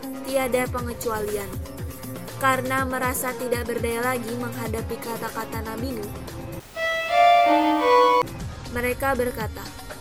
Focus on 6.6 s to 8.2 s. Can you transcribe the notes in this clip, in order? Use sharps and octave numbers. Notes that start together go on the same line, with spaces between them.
E5
D5 F5
D4 D#4
B4 C#6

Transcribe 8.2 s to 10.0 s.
Mereka berkata,